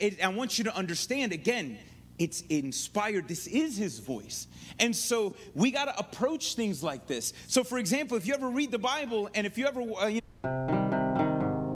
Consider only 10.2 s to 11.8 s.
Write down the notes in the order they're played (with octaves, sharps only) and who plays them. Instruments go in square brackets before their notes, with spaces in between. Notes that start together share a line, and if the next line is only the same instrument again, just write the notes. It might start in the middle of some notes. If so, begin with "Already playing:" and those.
[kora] C3
D#3 G3
C3
D#3 G3
G#2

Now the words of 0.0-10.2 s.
It, I want you to understand again, it's inspired. This is his voice. And so we got to approach things like this. So, for example, if you ever read the Bible, and if you ever, uh, you